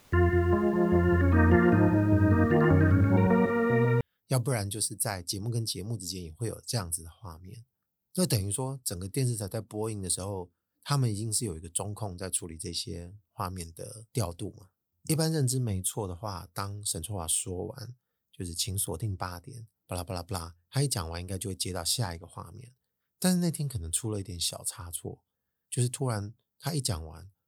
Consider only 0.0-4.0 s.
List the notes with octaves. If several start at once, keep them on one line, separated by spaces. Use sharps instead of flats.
F2 F4
F2
G#3
F3
F2
F2
C#4
A#3 D#4
F3 F4
G#2 D#4
G#2
F#2
A#3
D#3 F4
F4
F#2 C#4
D#4
G#2 C#4
C#4
F#3
A#4
A#3 A#4
A#3
B2